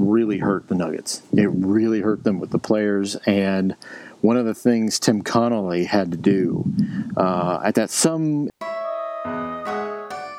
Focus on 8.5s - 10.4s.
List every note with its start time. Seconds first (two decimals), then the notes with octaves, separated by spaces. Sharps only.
8.61 E4 C#5 E5
8.84 D#5
9.25 E2 F#6
9.65 G#3 G#4 C#5 E5 F#5 D#6
10.10 D5 F#5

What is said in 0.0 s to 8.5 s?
really hurt the Nuggets. It really hurt them with the players, and one of the things Tim Connelly had to do, uh, at that some